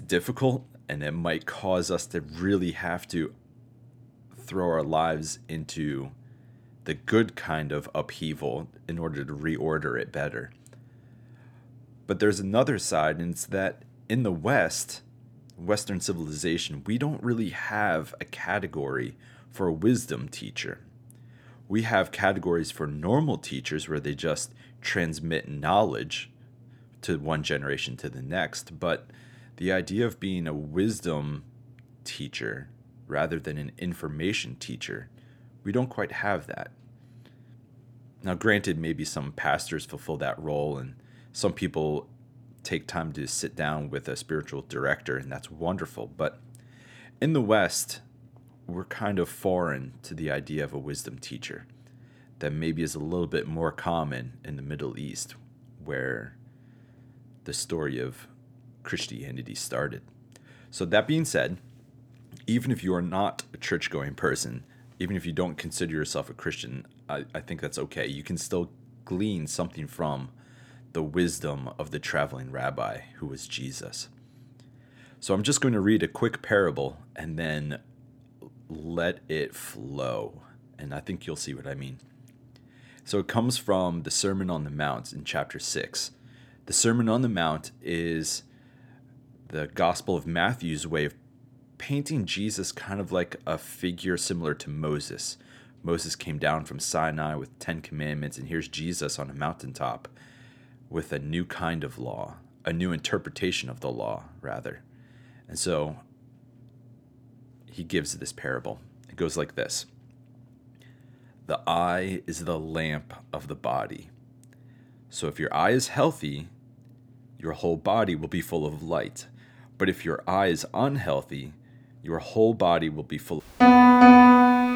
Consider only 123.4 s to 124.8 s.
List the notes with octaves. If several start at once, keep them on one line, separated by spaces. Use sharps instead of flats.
B3
B3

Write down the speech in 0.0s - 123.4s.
difficult and it might cause us to really have to throw our lives into the good kind of upheaval in order to reorder it better. But there's another side, and it's that in the West, Western civilization, we don't really have a category for a wisdom teacher. We have categories for normal teachers where they just transmit knowledge to one generation to the next. But the idea of being a wisdom teacher rather than an information teacher, we don't quite have that. Now, granted, maybe some pastors fulfill that role and some people take time to sit down with a spiritual director, and that's wonderful. But in the West, we're kind of foreign to the idea of a wisdom teacher that maybe is a little bit more common in the Middle East, where the story of Christianity started. So, that being said, even if you are not a church going person, even if you don't consider yourself a Christian, I, I think that's okay. You can still glean something from the wisdom of the traveling rabbi who was Jesus. So I'm just going to read a quick parable and then let it flow. And I think you'll see what I mean. So it comes from the Sermon on the Mount in chapter 6. The Sermon on the Mount is the Gospel of Matthew's way of painting Jesus kind of like a figure similar to Moses. Moses came down from Sinai with 10 commandments, and here's Jesus on a mountaintop with a new kind of law, a new interpretation of the law, rather. And so he gives this parable. It goes like this The eye is the lamp of the body. So if your eye is healthy, your whole body will be full of light. But if your eye is unhealthy, your whole body will be full